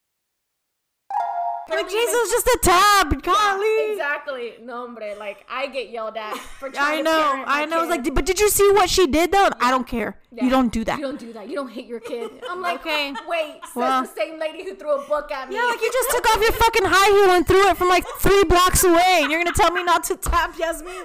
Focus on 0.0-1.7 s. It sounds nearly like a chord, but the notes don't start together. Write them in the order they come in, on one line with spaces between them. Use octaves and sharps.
G5 G#5 A#5 F5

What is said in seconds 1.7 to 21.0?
Like Jesus, just a tab. Golly. exactly. No, hombre, like I get yelled at for I trying to know. I know. It's kid. like, but did you see what she did though? I don't care. Yeah. You don't do that. You don't do that. You don't hate your kid. I'm like, Okay. wait, Well. the same lady who threw a book at me. Yeah, like you just took off your fucking high heel and threw it from like three blocks away, and you're gonna tell me not to tap Yasmin?